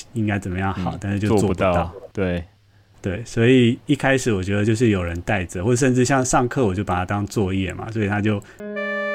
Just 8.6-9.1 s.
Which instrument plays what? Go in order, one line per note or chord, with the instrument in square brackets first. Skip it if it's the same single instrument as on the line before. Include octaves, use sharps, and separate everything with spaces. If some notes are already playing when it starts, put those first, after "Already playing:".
Already playing: [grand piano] G#3
[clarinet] D5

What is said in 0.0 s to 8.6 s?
应该怎么样好，嗯、但是就做不到。做不到。对对，所以一开始我觉得就是有人带着，或者甚至像上课我就把它当作业嘛，所以他就。